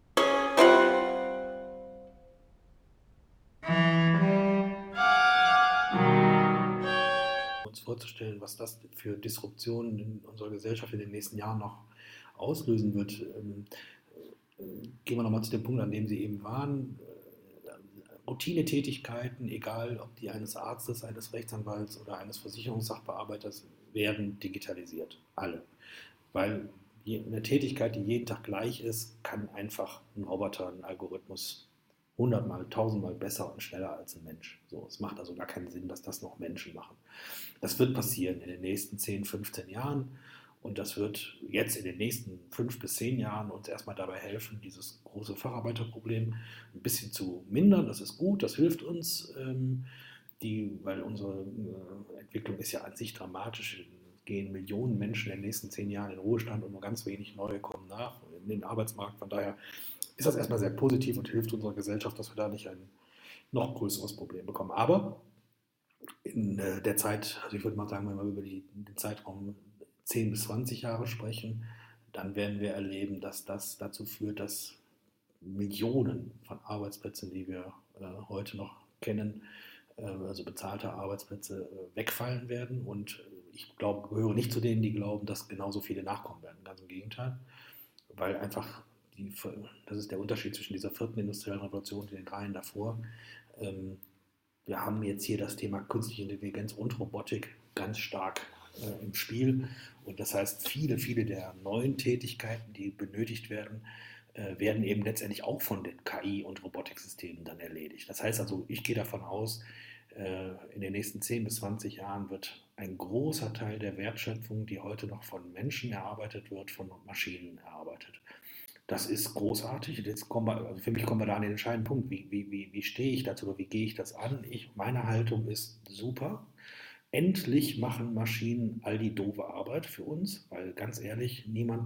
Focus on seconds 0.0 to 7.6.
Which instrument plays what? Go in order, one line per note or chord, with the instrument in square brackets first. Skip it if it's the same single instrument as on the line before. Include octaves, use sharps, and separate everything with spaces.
[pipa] C#4 G#4
G3 C4 F4 F#5
[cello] E3
G3
[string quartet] F5 F#5 G#5 D6
B2 D#3 F#3 G3
C#5 G5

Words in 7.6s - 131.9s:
uns vorzustellen, was das für Disruptionen in unserer Gesellschaft in den nächsten Jahren noch auslösen wird. Ähm, äh, gehen wir nochmal zu dem Punkt, an dem Sie eben waren. Routinetätigkeiten, egal ob die eines Arztes, eines Rechtsanwalts oder eines Versicherungssachbearbeiters, werden digitalisiert. Alle. Weil eine Tätigkeit, die jeden Tag gleich ist, kann einfach ein Roboter, ein Algorithmus hundertmal, tausendmal besser und schneller als ein Mensch. So, es macht also gar keinen Sinn, dass das noch Menschen machen. Das wird passieren in den nächsten 10, 15 Jahren und das wird jetzt in den nächsten fünf bis zehn Jahren uns erstmal dabei helfen, dieses große Facharbeiterproblem ein bisschen zu mindern. Das ist gut, das hilft uns, ähm, die, weil unsere äh, Entwicklung ist ja an sich dramatisch gehen Millionen Menschen in den nächsten zehn Jahren in Ruhestand und nur ganz wenig neue kommen nach in den Arbeitsmarkt. Von daher ist das erstmal sehr positiv und hilft unserer Gesellschaft, dass wir da nicht ein noch größeres Problem bekommen. Aber in äh, der Zeit, also ich würde mal sagen, wenn wir über die, den Zeitraum 10 bis 20 Jahre sprechen, dann werden wir erleben, dass das dazu führt, dass Millionen von Arbeitsplätzen, die wir äh, heute noch kennen, äh, also bezahlte Arbeitsplätze, äh, wegfallen werden. Und ich glaube, gehöre nicht zu denen, die glauben, dass genauso viele nachkommen werden. Ganz im Gegenteil, weil einfach die, das ist der Unterschied zwischen dieser vierten industriellen Revolution und den dreien davor. Ähm, wir haben jetzt hier das Thema künstliche Intelligenz und Robotik ganz stark äh, im Spiel. Und das heißt, viele, viele der neuen Tätigkeiten, die benötigt werden, äh, werden eben letztendlich auch von den KI- und Robotiksystemen dann erledigt. Das heißt also, ich gehe davon aus, äh, in den nächsten 10 bis 20 Jahren wird ein großer Teil der Wertschöpfung, die heute noch von Menschen erarbeitet wird, von Maschinen erarbeitet. Das ist großartig. Jetzt kommen wir, also für mich kommen wir da an den entscheidenden Punkt. Wie, wie, wie, wie stehe ich dazu oder wie gehe ich das an? Ich, meine Haltung ist super. Endlich machen Maschinen all die doofe Arbeit für uns, weil ganz ehrlich, niemand